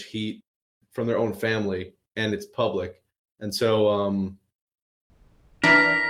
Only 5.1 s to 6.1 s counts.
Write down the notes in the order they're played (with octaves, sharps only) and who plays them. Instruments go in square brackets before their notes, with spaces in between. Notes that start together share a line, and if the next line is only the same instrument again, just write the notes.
[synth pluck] E3 D4 [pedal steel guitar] A#4 [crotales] B6